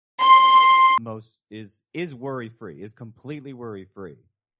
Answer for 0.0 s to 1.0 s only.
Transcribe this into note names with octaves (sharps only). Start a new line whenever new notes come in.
C6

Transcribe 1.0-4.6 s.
most is is worry free? Is completely worry free?